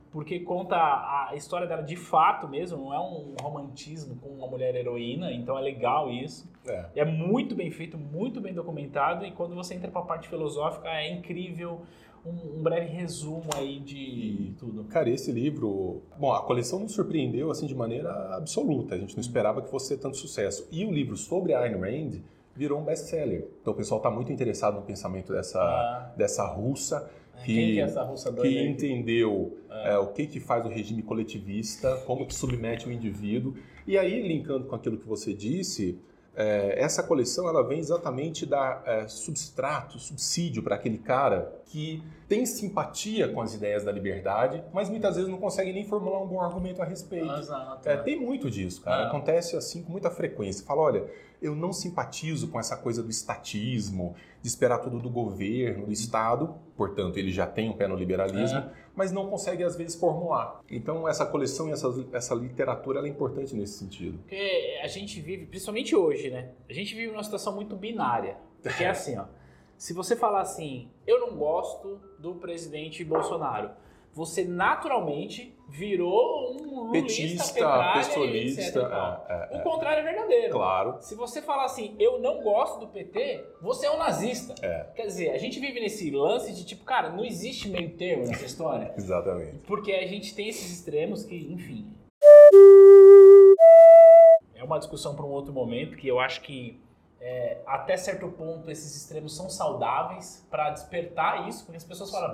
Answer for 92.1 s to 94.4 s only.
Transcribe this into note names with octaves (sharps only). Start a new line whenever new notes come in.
D5
G4
E5